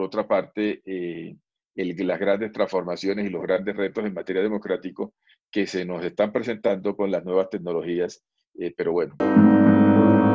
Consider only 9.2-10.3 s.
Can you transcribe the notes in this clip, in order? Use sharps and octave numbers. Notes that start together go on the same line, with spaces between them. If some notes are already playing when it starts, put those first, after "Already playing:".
Already playing: G2 D3 G3 C4 D#4
G#2
G#2
A2